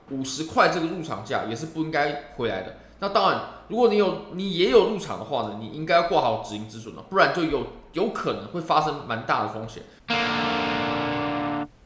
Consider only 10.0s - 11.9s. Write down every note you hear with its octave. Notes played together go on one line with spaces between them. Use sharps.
D3 A#3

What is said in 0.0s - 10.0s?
五十块这个入场价也是不应该回来的。那当然，如果你有你也有入场的话呢，你应该要挂好止盈止损了，不然就有有可能会发生蛮大的风险。